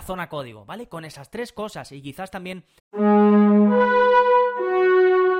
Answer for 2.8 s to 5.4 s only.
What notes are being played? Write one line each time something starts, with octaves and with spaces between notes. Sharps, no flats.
G#3
B4
F#4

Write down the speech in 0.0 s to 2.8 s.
zona código, ¿vale? Con esas tres cosas y quizás también